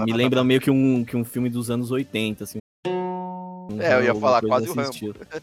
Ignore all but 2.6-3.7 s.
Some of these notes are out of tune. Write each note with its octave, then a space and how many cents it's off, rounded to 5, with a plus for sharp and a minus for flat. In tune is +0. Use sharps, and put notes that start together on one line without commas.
F#3 -25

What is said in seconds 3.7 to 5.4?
Um É, eu ia falar quase o Rambo.